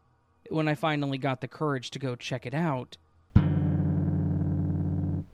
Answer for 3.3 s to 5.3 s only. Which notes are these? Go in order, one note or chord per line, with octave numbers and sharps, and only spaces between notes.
F#2 D3 E3 F3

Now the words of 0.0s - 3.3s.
When I finally got the courage to go check it out,